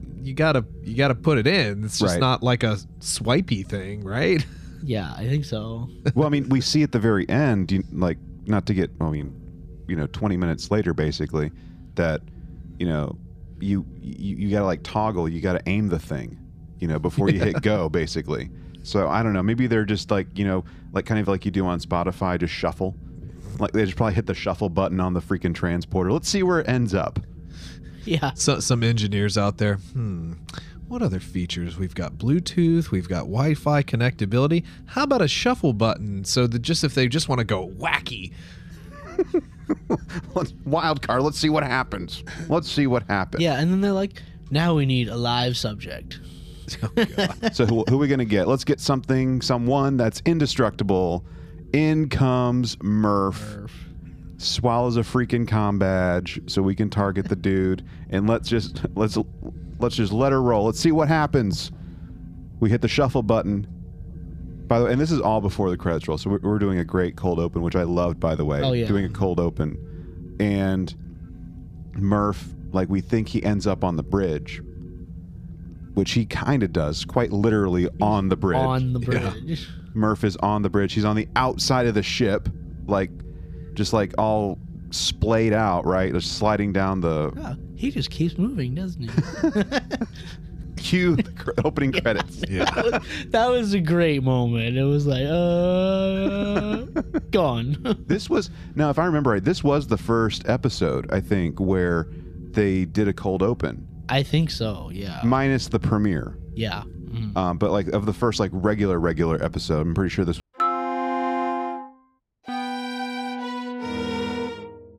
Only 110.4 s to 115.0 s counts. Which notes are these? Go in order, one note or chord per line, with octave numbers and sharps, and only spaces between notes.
C4 F4 G#5 E6
B3 G5
B4
E2 G#2 A#4